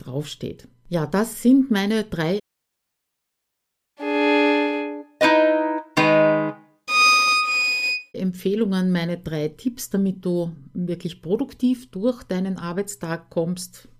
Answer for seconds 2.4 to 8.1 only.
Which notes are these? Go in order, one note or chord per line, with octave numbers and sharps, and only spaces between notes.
D4 G#4
D#4 E4 B4 D#5
D#3 G#3 D#4 B4
D#6
D#7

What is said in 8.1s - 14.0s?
Empfehlungen, meine drei Tipps, damit du wirklich produktiv durch deinen Arbeitstag kommst.